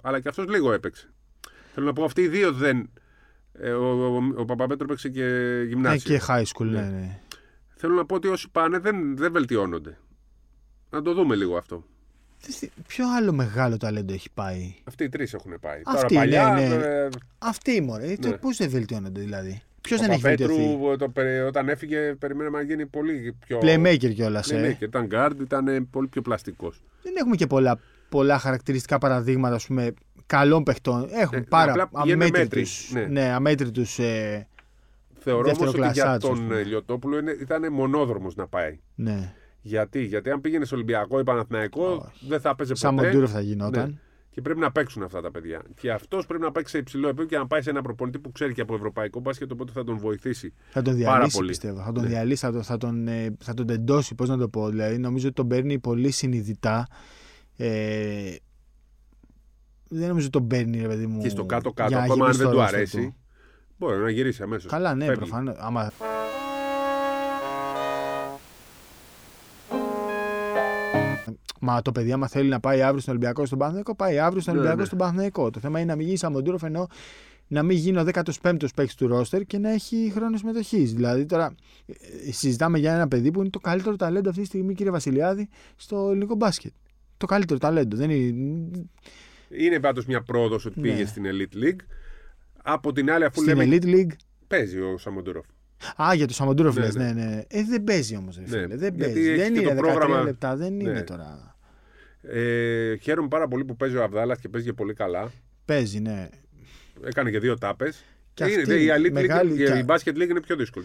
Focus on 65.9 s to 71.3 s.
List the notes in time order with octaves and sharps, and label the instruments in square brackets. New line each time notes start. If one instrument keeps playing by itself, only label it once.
[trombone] A3 [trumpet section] D#4 C#5
[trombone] C#4
C#3
[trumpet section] B4 D#5
[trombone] G#3 [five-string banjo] A#3 C4 C5
[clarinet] G#5
[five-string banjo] C5 E5 G5 [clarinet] D5
[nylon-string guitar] G#2 C#3 D#4 [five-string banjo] D#5 F#5